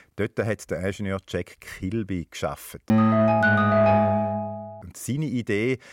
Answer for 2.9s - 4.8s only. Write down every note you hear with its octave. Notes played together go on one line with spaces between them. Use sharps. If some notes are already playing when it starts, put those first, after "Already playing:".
Already playing: A2
D#6
E5
G#5
G#2 F#6
D#6
E5
G#5